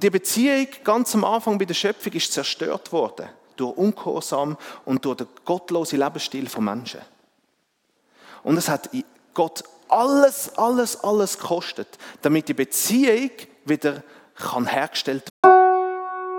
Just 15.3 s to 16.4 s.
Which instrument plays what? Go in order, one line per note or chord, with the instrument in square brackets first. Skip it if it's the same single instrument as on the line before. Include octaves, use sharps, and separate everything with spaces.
[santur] F#4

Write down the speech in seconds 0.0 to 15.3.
die Beziehung ganz am Anfang bei der Schöpfung ist zerstört worden. Durch Ungehorsam und durch den gottlosen Lebensstil von Menschen. Und es hat Gott alles, alles, alles gekostet, damit die Beziehung wieder kann hergestellt